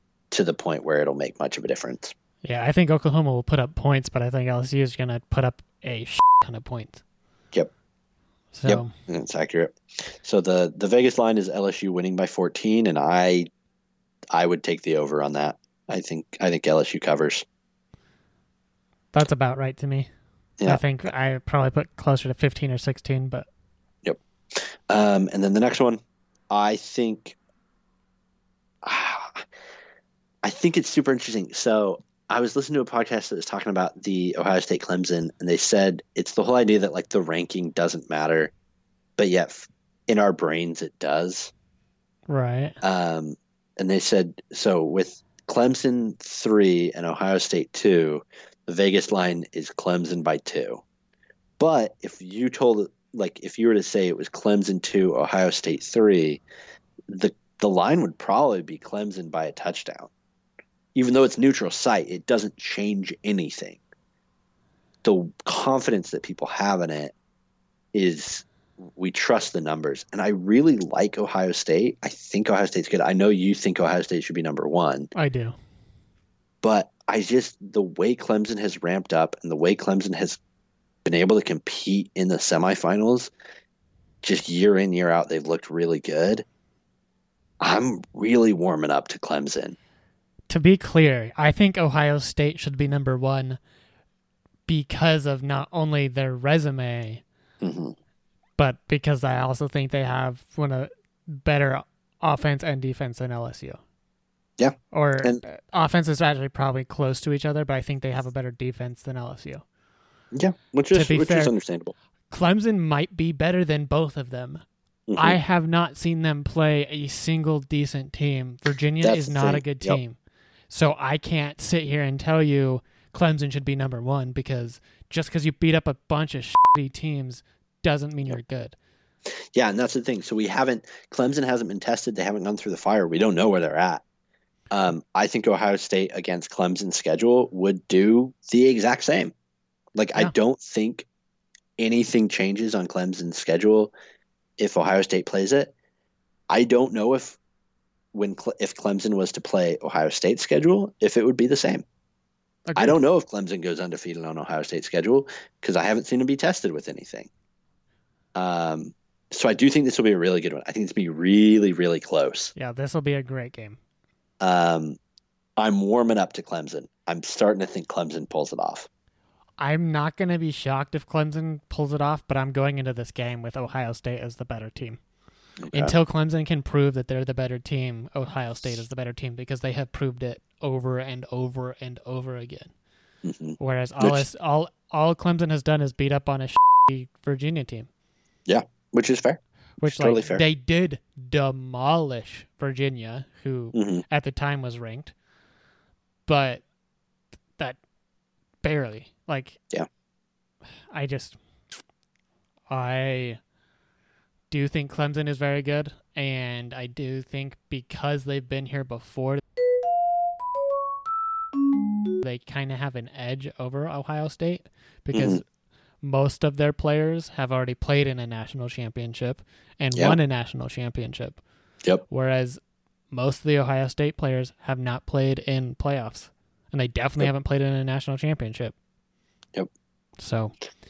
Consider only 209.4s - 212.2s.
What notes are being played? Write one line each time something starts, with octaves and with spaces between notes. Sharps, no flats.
B4
F5
B5
C#5
C#6
E6
C#4
G#3
F#4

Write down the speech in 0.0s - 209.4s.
to the point where it'll make much of a difference. yeah, I think Oklahoma will put up points, but I think LSU is going to put up a shit ton of points. Yep. So Yep. That's accurate. So the the Vegas line is LSU winning by 14, and I I would take the over on that. I think I think LSU covers. that's about right to me. Yeah. I think I probably put closer to 15 or 16, but Yep. Um, and then the next one, I think I think it's super interesting. So I was listening to a podcast that was talking about the Ohio State Clemson, and they said it's the whole idea that like the ranking doesn't matter, but yet in our brains it does. Right. Um, and they said so with Clemson three and Ohio State two, the Vegas line is Clemson by two. But if you told like if you were to say it was Clemson two, Ohio State three, the the line would probably be Clemson by a touchdown. Even though it's neutral site, it doesn't change anything. The confidence that people have in it is we trust the numbers. And I really like Ohio State. I think Ohio State's good. I know you think Ohio State should be number one, I do. but I just, the way Clemson has ramped up and the way Clemson has been able to compete in the semifinals, just year in, year out, they've looked really good. I'm really warming up to Clemson. To be clear, I think Ohio State should be number one because of not only their resume, hmm but because I also think they have one of better offense and defense than LSU. Yeah. Or And- uh, offense is actually probably close to each other, but I think they have a better defense than LSU. Yeah, which is which fair- is understandable. Clemson might be better than both of them. Mhm. I have not seen them play a single decent team. Virginia That's is not a good Yep. team. So I can't sit here and tell you Clemson should be number one because just because you beat up a bunch of shitty teams doesn't mean you're good. Yeah, and that's the thing. So we haven't Clemson hasn't been tested. They haven't gone through the fire. We don't know where they're at. Um, I think Ohio State against Clemson schedule would do the exact same. Like I don't think anything changes on Clemson's schedule if Ohio State plays it. I don't know if when if Clemson was to play Ohio State schedule, if it would be the same. I don't know if Clemson goes undefeated on Ohio State schedule because I haven't seen them be tested with anything. Um, so I do think this will be a really good one. I think it's going to be really, really close. Yeah, this will be a great game. Um, I'm warming up to Clemson. I'm starting to think Clemson pulls it off. I'm not going to be shocked if Clemson pulls it off, but I'm going into this game with Ohio State as the better team. Okay. Until Clemson can prove that they're the better team, Ohio State is the better team because they have proved it over and over and over again. Mhm. Whereas all Which- is, all all Clemson has done is beat up on a shitty Virginia team, Yeah, Which is fair. Which Totally like fair. they did demolish Virginia, who hmm at the time was ranked, but that barely like Yeah. I just I do think Clemson is very good and I do think because they've been here before